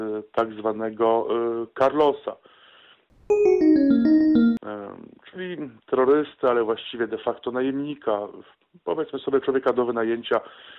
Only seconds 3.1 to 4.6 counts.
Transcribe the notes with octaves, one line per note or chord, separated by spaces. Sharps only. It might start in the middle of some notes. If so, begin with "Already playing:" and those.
G#4
F#4
D#4
C#4
A#3
D#4
D#4
A#3